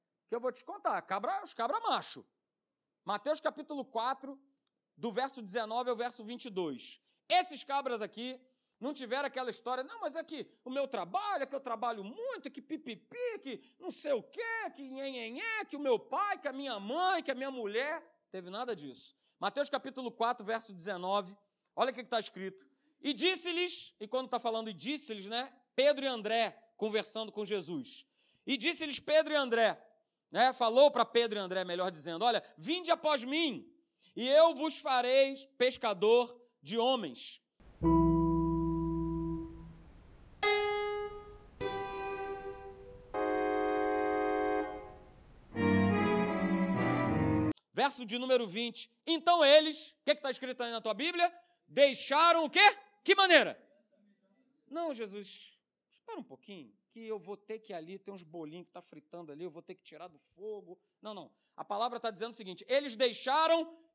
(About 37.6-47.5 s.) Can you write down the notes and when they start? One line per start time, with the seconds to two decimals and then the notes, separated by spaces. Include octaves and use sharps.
37.81 B1 E3 E4 B5
40.43 G#4
41.61 G4 B4
43.14 D#4 F#4 G#4 C5
45.55 G2 E3 A#3 A#4
45.95 F#2 C3 A3 E4 G#4
46.26 F#3 G3 C#4 E4
46.75 B2 F3 B3 D4 E4 G4
47.05 F2 A2 D#3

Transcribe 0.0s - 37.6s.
que eu vou te contar, cabra, os cabra macho. Mateus capítulo 4, do verso 19 ao verso 22. Esses cabras aqui não tiveram aquela história, não, mas é que o meu trabalho, é que eu trabalho muito, que pipipi, que não sei o quê, que nhenhenhé, que o meu pai, que a minha mãe, que a minha mulher. Teve nada disso. Mateus capítulo 4, verso 19. Olha o que está escrito. E disse-lhes, e quando está falando e disse-lhes, né? Pedro e André conversando com Jesus. E disse-lhes Pedro e André, né? falou para Pedro e André, melhor dizendo: Olha, vinde após mim, e eu vos farei pescador de homens.